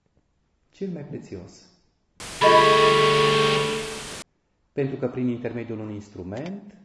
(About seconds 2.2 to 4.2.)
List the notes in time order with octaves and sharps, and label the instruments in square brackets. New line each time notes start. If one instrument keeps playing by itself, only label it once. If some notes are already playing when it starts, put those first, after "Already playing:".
[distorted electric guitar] D2 G3 [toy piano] F4 D#5 B5 [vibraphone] G#4 A4 C#6